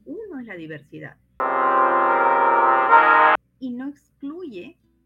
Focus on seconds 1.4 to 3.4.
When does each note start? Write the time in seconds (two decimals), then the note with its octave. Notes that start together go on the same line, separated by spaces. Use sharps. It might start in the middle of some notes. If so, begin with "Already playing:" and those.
Already playing: C#2 C3 F3 C4
1.68 C5
2.08 A#4
2.88 F2 D#3 G#3 A#4